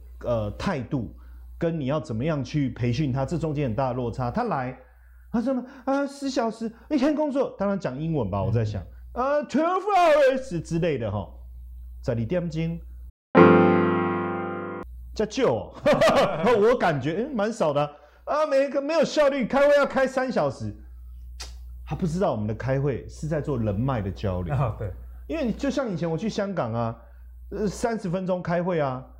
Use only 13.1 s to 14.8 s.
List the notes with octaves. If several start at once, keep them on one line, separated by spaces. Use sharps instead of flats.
G2 F3 A3 C4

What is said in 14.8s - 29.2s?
加旧，我感觉诶蛮、欸、少的啊，啊，每一个没有效率，开会要开三小时，他不知道我们的开会是在做人脉的交流。啊，对，因为就像以前我去香港啊，呃，三十分钟开会啊，